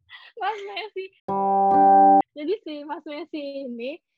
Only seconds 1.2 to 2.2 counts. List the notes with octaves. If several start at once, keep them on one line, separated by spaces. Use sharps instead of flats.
G3
D4 G4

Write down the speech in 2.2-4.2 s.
Jadi si Mas Messi ini